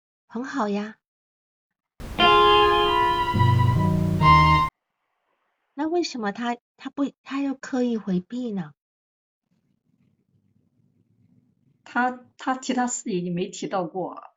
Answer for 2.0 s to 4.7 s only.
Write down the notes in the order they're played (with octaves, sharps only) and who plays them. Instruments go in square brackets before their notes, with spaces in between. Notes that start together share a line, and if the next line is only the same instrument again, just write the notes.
[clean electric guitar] F4 [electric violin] G#4 G#5
[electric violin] B5
[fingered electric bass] G2 B2 F3
G2 D#3 F#3
[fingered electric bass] D#2 D#3 [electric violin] A#5 C6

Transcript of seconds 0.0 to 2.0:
很好呀，